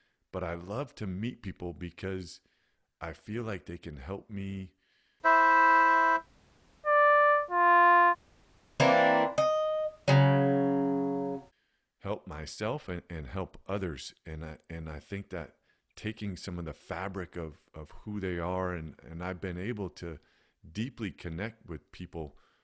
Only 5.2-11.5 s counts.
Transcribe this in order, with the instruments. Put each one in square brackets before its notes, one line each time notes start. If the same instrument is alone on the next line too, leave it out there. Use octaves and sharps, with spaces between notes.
[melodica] E4 C5 E5
[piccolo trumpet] D5
F4
[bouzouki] E3 A#3 C4 D4
D#5
C#3 F#3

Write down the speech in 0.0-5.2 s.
but I love to meet people because I feel like they can help me